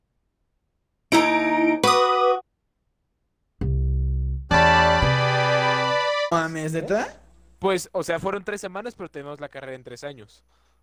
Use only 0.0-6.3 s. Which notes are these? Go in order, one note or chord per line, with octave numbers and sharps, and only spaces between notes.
D#2 D#4 E4 A#5 D7
F#4 B4 D6 D#6
C2
E2 A3 C#4 G4 D5 A5 B5 F#6
C3 G4 G#4 B4 G5 A5